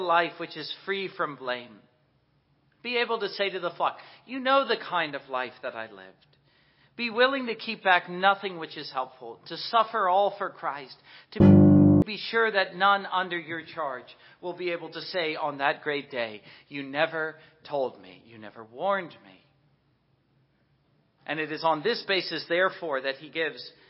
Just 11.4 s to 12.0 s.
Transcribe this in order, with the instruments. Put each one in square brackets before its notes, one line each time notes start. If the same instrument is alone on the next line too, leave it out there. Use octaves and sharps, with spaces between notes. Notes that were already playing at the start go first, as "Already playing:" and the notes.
Already playing: [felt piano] G1 G2 F3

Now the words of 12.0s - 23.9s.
be sure that none under your charge will be able to say on that great day, You never told me, you never warned me. And it is on this basis, therefore, that he gives